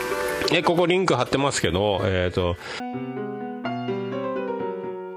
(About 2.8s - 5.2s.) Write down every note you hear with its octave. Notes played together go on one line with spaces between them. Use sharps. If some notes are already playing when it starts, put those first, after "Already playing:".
Already playing: B3 F#5
C3
G#3
B3
B2 F5
G3
C4 C#5
C5
G3 B4
A#4
F#3 A#4
F#3